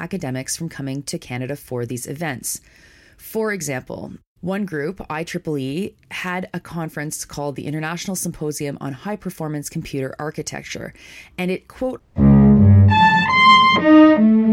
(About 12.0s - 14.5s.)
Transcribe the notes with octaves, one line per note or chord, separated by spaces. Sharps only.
C#2
G2
A5
C6
D#4
A3